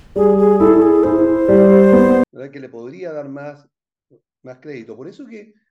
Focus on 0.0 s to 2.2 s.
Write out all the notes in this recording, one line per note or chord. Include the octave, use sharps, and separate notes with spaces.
G3 G#4
G#4
E4 A4
G#4
E4 C5
G3
B3